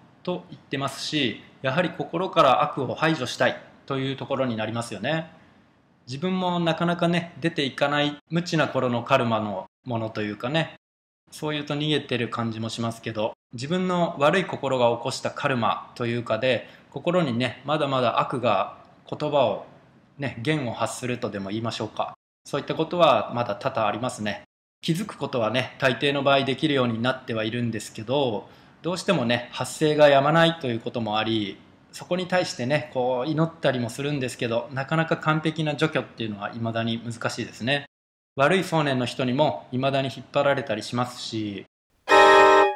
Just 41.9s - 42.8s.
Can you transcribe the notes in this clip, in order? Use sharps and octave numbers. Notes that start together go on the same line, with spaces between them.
D#4 G4 A4 C5 D5 G#5 A#6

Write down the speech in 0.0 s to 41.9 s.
と言ってますし、やはり心から悪を排除したいというところになりますよね。自分もなかなかね、出ていかない無知な頃のカルマのものというかね、そう言うと逃げてる感じもしますけど、自分の悪い心が起こしたカルマというかで、心にね、まだまだ悪が言葉をね、言を発するとでも言いましょうか。そういったことはまだ多々ありますね。気づくことはね、大抵の場合できるようになってはいるんですけど、どうしてもね、発生がやまないということもあり、そこに対してね、こう祈ったりもするんですけど、なかなか完璧な除去っていうのは未だに難しいですね。悪い想念の人にも未だに引っ張られたりしますし、